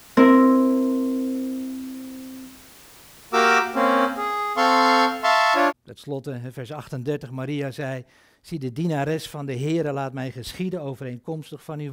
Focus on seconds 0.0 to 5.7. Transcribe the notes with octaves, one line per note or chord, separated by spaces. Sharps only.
C4 E4 A#4
A#3 F#4 G4 A#4 D6 E6
A#3 C4 C#4
G#4
C4 A4 F5 C6 C#6
E5 F5 A5 C6 C#6
D4 F4 C#5